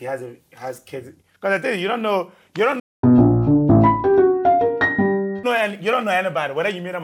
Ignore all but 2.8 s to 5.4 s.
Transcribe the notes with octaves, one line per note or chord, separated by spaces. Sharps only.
B2
A#1
D3
A1
B5
G4
F#4
F5
A#4
A#6
G3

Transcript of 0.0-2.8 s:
he has a, has kids. Because I think you don't know you don't